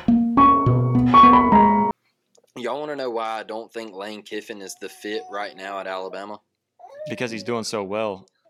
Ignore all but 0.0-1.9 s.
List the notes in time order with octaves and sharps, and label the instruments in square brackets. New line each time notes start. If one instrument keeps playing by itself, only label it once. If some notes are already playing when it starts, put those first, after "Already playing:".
[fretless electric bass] A#3
[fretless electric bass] C#4 [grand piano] C#6
[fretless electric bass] B2
B3
[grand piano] C#6
[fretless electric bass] B3
[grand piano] B5
[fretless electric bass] G#3 [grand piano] A#5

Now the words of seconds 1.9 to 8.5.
Y'all want to know why I don't think Lane Kiffin is the fit right now at Alabama? Because he's doing so well